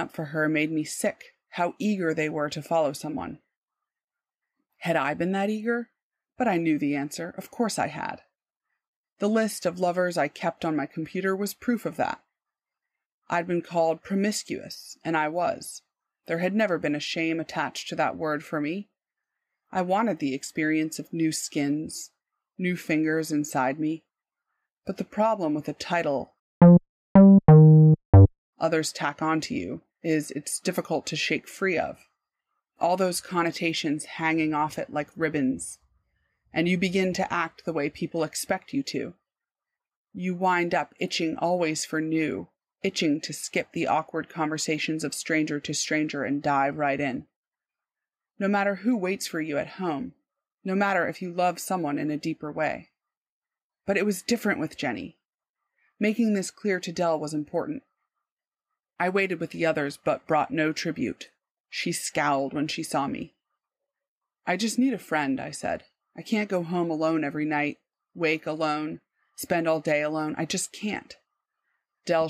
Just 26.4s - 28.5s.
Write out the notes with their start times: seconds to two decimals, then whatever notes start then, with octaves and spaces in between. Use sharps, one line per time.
26.62 F3
27.15 G3
27.48 D#3
28.14 G2